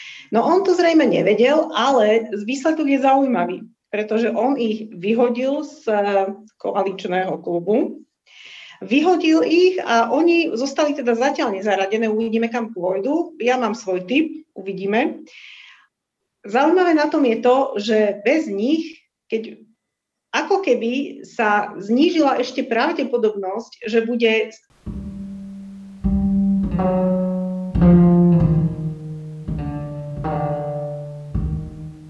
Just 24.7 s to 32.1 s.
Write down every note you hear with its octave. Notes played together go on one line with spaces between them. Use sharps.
G3
G3
F#3
F3
F#3
E3
F3
E3
D#3
D#3
D3
D3
D#3
D3
D#3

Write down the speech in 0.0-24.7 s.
No on to zrejme nevedel, ale výsledok je zaujímavý, pretože on ich vyhodil z koaličného klubu, Vyhodil ich a oni zostali teda zatiaľ nezaradené, uvidíme, kam pôjdu. Ja mám svoj typ, uvidíme. Zaujímavé na tom je to, že bez nich, keď ako keby sa znížila ešte pravdepodobnosť, že bude